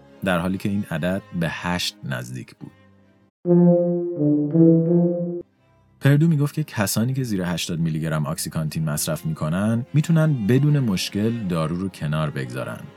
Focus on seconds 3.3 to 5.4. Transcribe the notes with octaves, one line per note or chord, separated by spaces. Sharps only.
F3
D3
E3
F3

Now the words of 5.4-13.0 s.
پردو می‌گفت که کسانی که زیر 80 میلی گرم آکسیکانتین مصرف می‌کنن می‌تونن بدون مشکل دارو رو کنار بگذارن